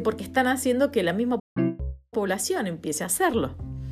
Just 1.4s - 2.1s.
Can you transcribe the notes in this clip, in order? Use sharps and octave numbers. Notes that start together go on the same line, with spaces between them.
C3 F#3 C4 E4
C2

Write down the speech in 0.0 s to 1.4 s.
porque están haciendo que la misma